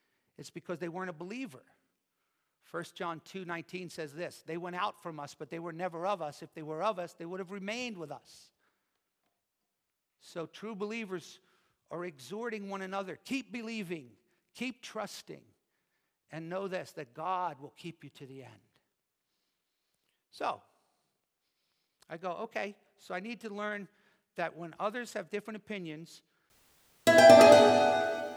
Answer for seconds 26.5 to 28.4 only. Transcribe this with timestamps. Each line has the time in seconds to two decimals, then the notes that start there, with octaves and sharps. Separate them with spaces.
27.07 E4
27.18 G5
27.29 D4
27.41 G#4
27.52 F#5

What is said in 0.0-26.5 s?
it's because they weren't a believer. 1 John 2 19 says this They went out from us, but they were never of us. If they were of us, they would have remained with us. So, true believers are exhorting one another keep believing, keep trusting, and know this that God will keep you to the end. So, I go, okay, so I need to learn that when others have different opinions,